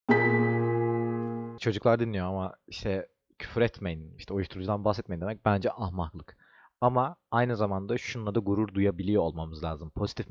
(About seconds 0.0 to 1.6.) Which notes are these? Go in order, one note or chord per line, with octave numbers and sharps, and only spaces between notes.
A#2 G#4 B6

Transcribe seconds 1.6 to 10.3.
çocuklar dinliyor ama işte küfür etmeyin, işte uyuşturucudan bahsetmeyin demek bence ahmaklık. Ama aynı zamanda şununla da gurur duyabiliyor olmamız lazım. Pozitif